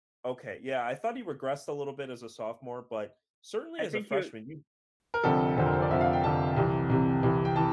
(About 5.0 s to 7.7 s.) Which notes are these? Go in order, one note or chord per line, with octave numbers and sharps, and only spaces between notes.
A#4
F1 F2 D3 F3 A4
F1 F2 D3 F3 C5
A#4
C5
D5
F1 F2 D3 F3 E5
F5
G5
F1 F2 D3 F3 A5
C2 C3 E3
C2 C3 E3
C2 C3 E3
G5
E3 A5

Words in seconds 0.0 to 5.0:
okay, yeah, I thought he regressed a little bit as a sophomore, but certainly as a freshman, you.